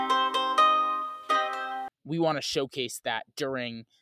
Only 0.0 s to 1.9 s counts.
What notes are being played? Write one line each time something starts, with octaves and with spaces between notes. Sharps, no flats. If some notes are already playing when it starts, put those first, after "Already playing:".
Already playing: C4 D#4 G4
C5
C5
D#5
D#4 G4 D#5
C4
C5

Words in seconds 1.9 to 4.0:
we want to showcase that during